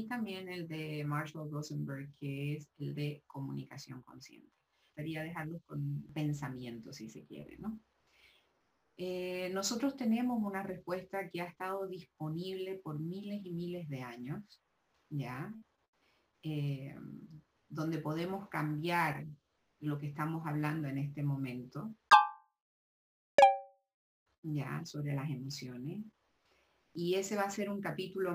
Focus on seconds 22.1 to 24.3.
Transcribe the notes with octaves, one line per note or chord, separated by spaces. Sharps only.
G#5 A5 C6 D6 G6
C#5 G5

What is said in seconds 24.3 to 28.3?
ya, sobre las emociones. Y ese va a ser un capítulo